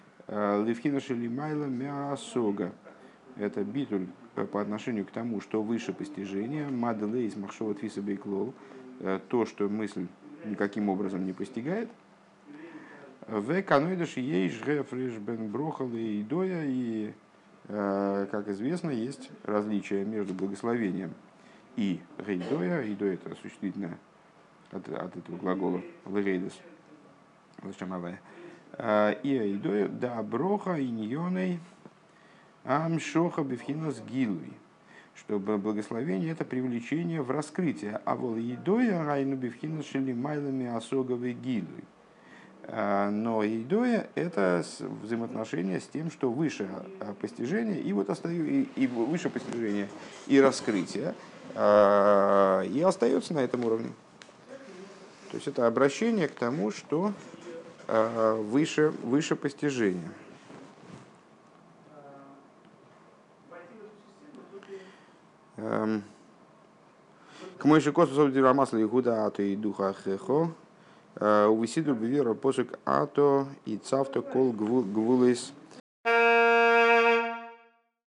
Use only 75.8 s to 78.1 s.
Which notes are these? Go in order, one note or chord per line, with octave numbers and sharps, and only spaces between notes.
A#3